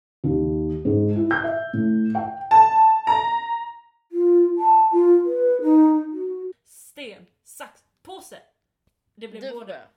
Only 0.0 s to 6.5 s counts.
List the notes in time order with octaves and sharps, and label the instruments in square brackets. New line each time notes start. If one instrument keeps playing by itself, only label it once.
[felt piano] D#2
G#2
E4
G6
E5
A2
G5
[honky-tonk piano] A5
A#5
[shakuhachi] F4
A5
F4
B4
D#4
F#4